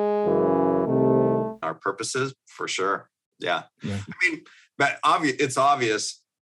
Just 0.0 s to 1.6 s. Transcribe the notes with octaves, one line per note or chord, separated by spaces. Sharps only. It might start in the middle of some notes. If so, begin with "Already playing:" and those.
Already playing: G#3
F#2 C#3 E3
C2 C3 D#3 A3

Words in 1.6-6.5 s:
our purposes, for sure. Yeah, Yeah. I mean, but obvious. It's obvious